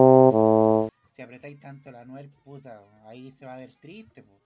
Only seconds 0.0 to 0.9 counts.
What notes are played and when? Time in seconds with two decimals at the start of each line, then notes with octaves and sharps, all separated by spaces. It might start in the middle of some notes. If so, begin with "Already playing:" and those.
Already playing: C3
0.32 A2